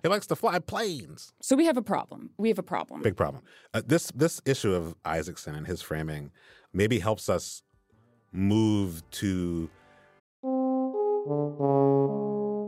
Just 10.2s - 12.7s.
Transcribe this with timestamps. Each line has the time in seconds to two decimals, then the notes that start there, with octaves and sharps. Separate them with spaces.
10.44 C4
10.94 G#4
11.27 D3
11.60 C#3
12.09 G#3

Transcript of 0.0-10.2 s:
he likes to fly planes. So we have a problem. We have a problem. Big problem. Uh, this this issue of Isaacson and his framing maybe helps us move to